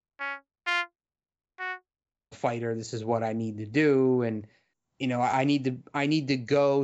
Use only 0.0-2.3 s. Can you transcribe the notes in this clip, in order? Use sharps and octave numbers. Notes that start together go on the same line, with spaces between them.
C#4
F4
F#4